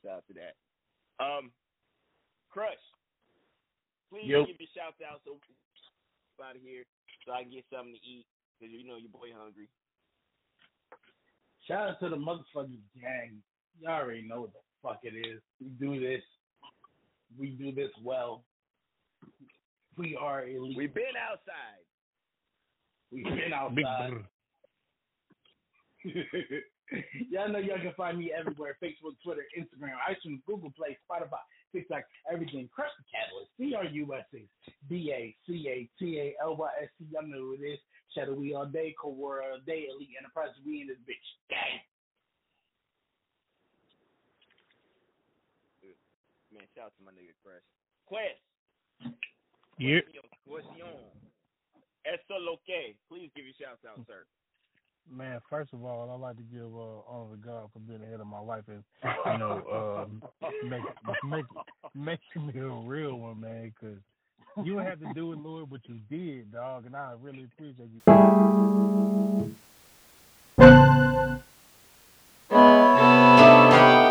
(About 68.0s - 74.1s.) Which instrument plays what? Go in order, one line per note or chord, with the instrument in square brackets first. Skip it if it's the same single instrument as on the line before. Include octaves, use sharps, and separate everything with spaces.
[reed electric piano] G3 A3 E4 G#4
[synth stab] A1 C#3 B3 C5 A5 F#6
[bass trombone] G#3 [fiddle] B3 [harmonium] E4 C#5
[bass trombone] C3 [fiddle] B3 A4
[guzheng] A3 D4 D#4
[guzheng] B3 F5 F#5 [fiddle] G4